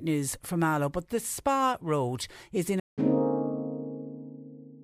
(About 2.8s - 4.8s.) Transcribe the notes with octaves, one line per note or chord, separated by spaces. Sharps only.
D3 G#3 A#3 C4 C#4 D#4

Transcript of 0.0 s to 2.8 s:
news for Mallow. But the Spa Road is in